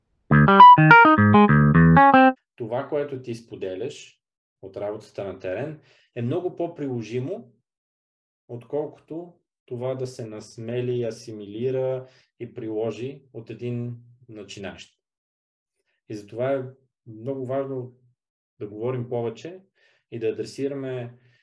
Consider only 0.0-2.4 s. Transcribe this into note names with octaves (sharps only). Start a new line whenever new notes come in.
D2
G3
B5
D#3
A#4
D#4
G#2
G#3
D2
E2
C#4
C4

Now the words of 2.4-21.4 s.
това, което ти споделяш от работата на терен, е много по-приложимо, отколкото това да се насмели, асимилира и приложи от един начинащ. И затова е много важно да говорим повече и да адресираме